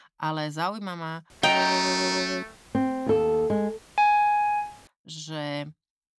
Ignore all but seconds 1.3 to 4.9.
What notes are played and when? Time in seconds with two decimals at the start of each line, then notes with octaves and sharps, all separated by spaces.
1.43 F#3 A3 C#4 D#4 F#4 A#4 G5
2.75 C4
3.06 D#2 A4
3.50 G#3
3.98 G#5